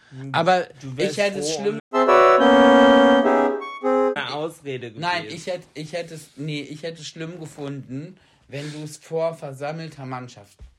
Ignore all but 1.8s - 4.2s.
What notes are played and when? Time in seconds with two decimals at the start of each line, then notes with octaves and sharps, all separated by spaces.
1.94 C4 G#4 E5 A5 C6 E6
2.08 F#4 B4 C#5 D5 E5 E6
2.40 A#3 B3 C#4 G6
3.24 B3 C#4 D#4 G4 G#4 E5
3.61 C#6
3.84 C4 G#4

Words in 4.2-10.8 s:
eine Ausrede gewesen. Nein, ich hätte, ich hätte es, nee, ich hätte es schlimm gefunden, wenn du es vor versammelter Mannschaft